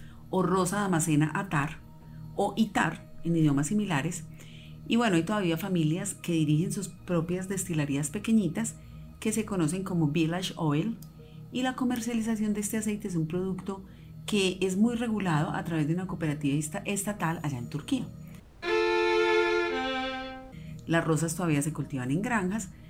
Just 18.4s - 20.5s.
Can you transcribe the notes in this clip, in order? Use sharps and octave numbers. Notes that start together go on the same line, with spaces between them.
F4 A4
C4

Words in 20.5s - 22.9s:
Las rosas todavía se cultivan en granjas,